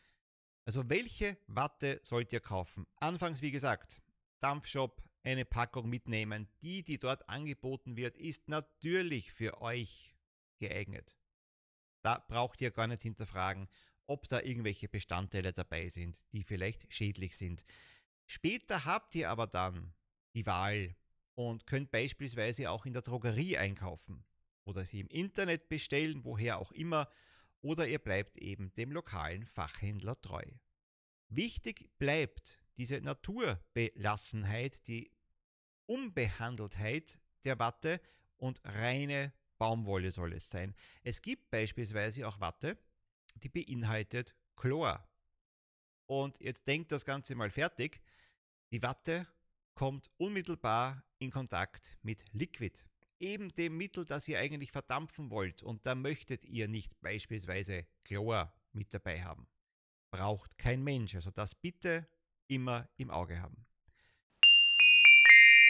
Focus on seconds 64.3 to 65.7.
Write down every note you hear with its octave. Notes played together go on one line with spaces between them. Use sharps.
F7
D#7
D7
A#6
C7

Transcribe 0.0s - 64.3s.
Also, welche Watte sollt ihr kaufen? Anfangs, wie gesagt, Dampfshop, eine Packung mitnehmen. Die, die dort angeboten wird, ist natürlich für euch geeignet. Da braucht ihr gar nicht hinterfragen ob da irgendwelche Bestandteile dabei sind, die vielleicht schädlich sind. Später habt ihr aber dann die Wahl und könnt beispielsweise auch in der Drogerie einkaufen oder sie im Internet bestellen, woher auch immer, oder ihr bleibt eben dem lokalen Fachhändler treu. Wichtig bleibt diese Naturbelassenheit, die Unbehandeltheit der Watte und reine Baumwolle soll es sein. Es gibt beispielsweise auch Watte, die beinhaltet Chlor. Und jetzt denkt das Ganze mal fertig. Die Watte kommt unmittelbar in Kontakt mit Liquid, eben dem Mittel, das ihr eigentlich verdampfen wollt. Und da möchtet ihr nicht beispielsweise Chlor mit dabei haben. Braucht kein Mensch. Also das bitte immer im Auge haben.